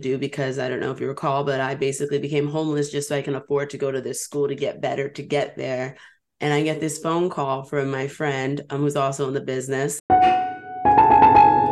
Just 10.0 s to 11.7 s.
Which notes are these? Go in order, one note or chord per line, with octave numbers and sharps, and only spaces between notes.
F#5
G#5
A5
G#5
A5
G#5